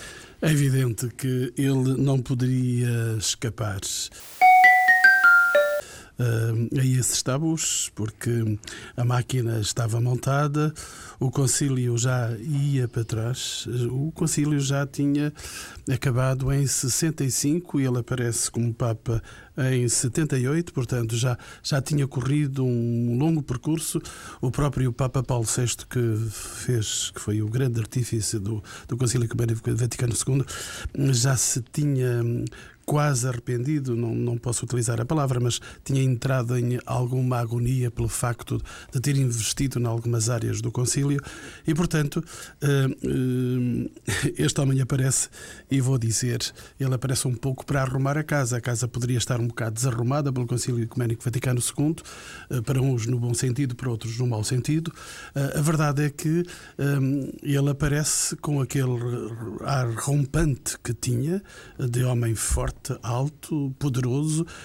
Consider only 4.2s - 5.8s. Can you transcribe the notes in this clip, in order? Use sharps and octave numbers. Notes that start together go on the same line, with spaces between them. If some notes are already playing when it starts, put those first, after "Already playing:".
F#5
B6
A#6
G6
F6
D5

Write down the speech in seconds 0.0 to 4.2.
É evidente que ele não poderia escapar